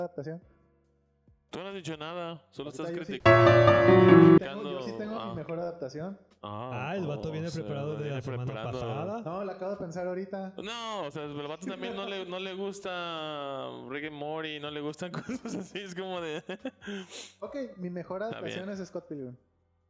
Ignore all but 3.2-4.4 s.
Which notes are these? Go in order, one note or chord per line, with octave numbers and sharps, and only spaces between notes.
A#2 C#5 E5
A#2 D5
A#2 D5
F#3
E3 C#5